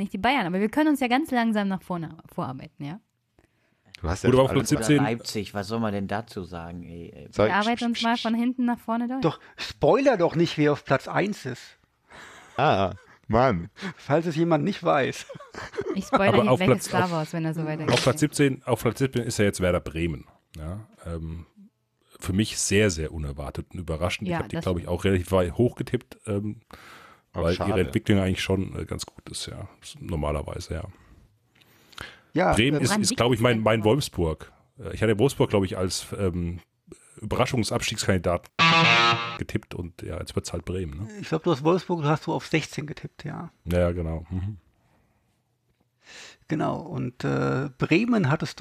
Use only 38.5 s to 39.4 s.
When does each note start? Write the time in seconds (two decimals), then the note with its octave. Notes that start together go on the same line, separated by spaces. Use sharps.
38.61 E3
38.73 E3
38.85 A#2